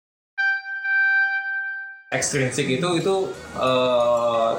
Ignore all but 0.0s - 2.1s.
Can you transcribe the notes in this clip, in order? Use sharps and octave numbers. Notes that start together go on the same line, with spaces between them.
G5
G5